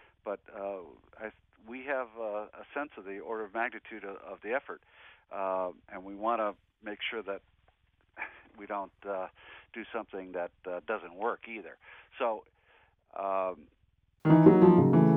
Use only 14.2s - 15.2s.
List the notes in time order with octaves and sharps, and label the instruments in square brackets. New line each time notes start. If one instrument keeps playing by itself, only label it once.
[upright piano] D#3
[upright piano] E3 [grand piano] D#4
[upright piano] F#3 [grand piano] A#3
[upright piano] F3 [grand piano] F#3
[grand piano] C#3
[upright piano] E3 [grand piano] A3